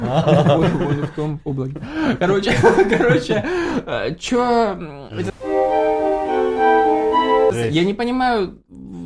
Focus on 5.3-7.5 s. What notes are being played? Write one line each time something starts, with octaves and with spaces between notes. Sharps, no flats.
D#4 G4 C5
D#4 A4 G5
D#4 G4
C4 F#4 A4 G5
B3 E4 A4 G5
A3 D#4 A4
C4 E4 A4 B5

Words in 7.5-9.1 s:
Я не понимаю,